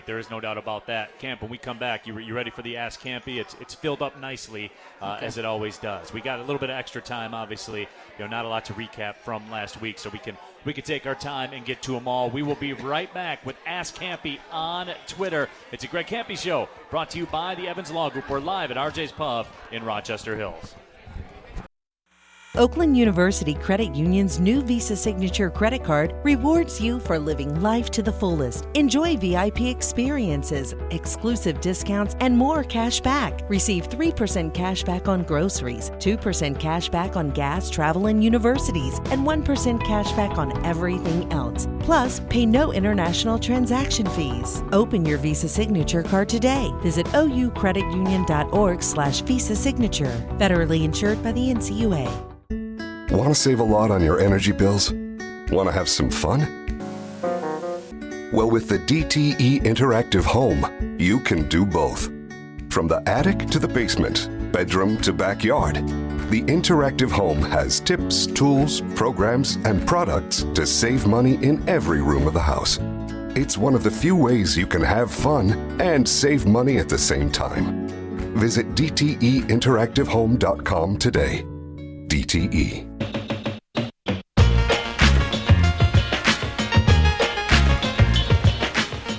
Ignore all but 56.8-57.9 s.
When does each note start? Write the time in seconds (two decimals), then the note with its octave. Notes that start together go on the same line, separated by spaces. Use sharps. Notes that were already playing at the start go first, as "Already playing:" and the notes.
Already playing: G#2 D#3 F#3 C#4 F#4
57.23 F3 F#3 B3 F4
57.43 D#3
57.62 F3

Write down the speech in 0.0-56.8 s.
There is no doubt about that. Camp, when we come back, you, you ready for the Ask Kampe? It's it's filled up nicely uh, okay. as it always does. We got a little bit of extra time, obviously. You know, not a lot to recap from last week, so we can we can take our time and get to them all. We will be right back with Ask Kampe on Twitter. It's a Greg Kampe show brought to you by the Evans Law Group. We're live at RJ's Pub in Rochester Hills. Oakland University Credit Union's new Visa Signature credit card rewards you for living life to the fullest. Enjoy VIP experiences, exclusive discounts, and more cash back. Receive 3% cash back on groceries, 2% cash back on gas, travel, and universities, and 1% cash back on everything else. Plus, pay no international transaction fees. Open your Visa Signature card today. Visit oucreditunion.org slash Visa Signature. Federally insured by the NCUA. Want to save a lot on your energy bills? Want to have some fun?